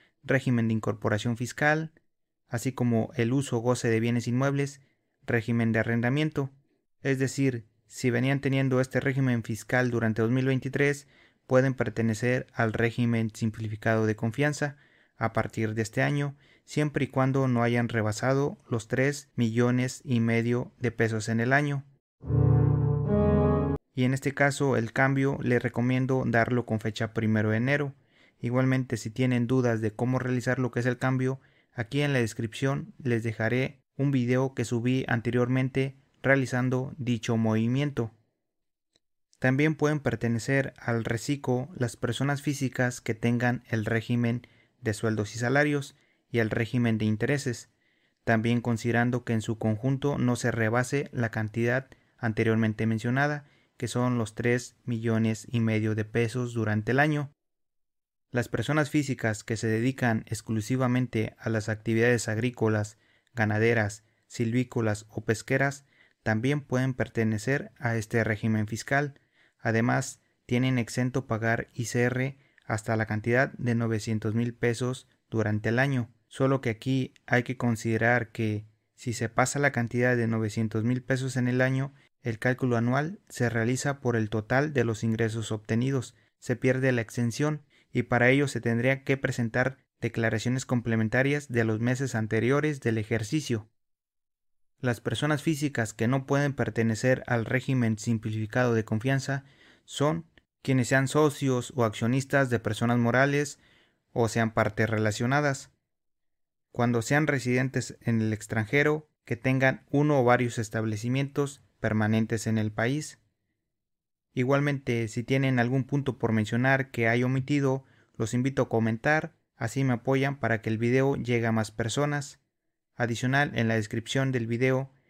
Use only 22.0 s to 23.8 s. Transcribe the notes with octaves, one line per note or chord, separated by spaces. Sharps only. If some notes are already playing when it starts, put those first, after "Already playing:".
E2 A#2 D3
G1 E2 D3 G#3 C#4